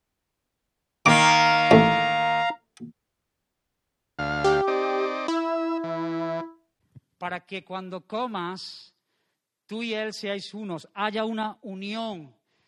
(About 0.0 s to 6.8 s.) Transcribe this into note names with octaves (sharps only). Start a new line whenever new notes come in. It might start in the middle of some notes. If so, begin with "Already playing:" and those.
D#3 A#3 F5 A#5 D6
A1 A3
D2 F5
G4
C4 D#4 D5
E4 E5
E3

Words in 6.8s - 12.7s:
para que cuando comas, tú y Él seáis unos, haya una unión.